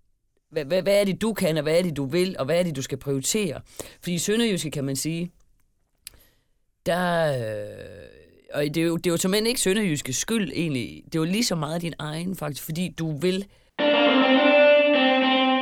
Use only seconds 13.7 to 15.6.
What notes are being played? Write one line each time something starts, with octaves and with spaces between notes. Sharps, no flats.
D4
A#3
C4
C4
D4
C4
C4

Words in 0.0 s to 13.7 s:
hvad, hvad, hvad er det, du kan, og hvad er det, du vil, og hvad er det, du skal prioritere? Fordi i Sønderjyske, kan man sige, der... Øh, og det er jo, det er jo som ikke Sønderjyske skyld, egentlig. Det er jo lige så meget din egen, faktisk, fordi du vil